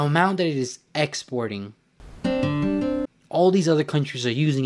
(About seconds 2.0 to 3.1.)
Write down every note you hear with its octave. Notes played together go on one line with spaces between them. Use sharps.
C4 D4
D3
G3
C4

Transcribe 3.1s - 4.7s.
all these other countries are using